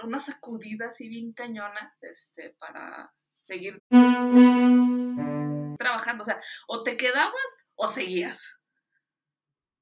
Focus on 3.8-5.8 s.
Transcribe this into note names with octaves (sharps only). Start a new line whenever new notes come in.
B3
B3
D3